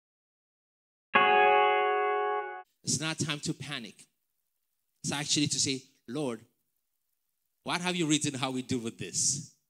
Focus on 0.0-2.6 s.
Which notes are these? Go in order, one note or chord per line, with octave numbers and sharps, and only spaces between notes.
F#4 G#4 C#5